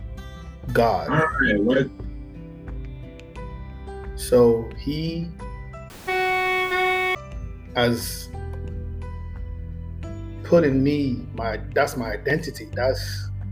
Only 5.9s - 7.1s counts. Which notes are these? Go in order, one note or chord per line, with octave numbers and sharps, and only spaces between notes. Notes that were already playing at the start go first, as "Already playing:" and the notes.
F#4
F#4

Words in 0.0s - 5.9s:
God. Right. So he